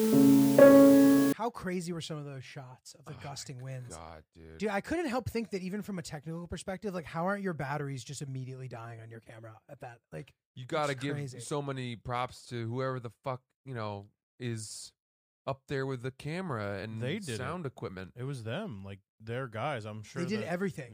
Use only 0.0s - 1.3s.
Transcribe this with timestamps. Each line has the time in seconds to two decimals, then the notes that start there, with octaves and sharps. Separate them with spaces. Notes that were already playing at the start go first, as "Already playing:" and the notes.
Already playing: A3
0.13 C#3
0.58 C#4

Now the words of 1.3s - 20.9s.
How crazy were some of those shots of the Oh gusting winds? God, dude. Dude, I couldn't help think that even from a technical perspective, like how aren't your batteries just immediately dying on your camera at that? Like you got to it's give crazy. so many props to whoever the fuck you know is up there with the camera and They did sound equipment. it was them, like their guys. I'm sure they did that- everything.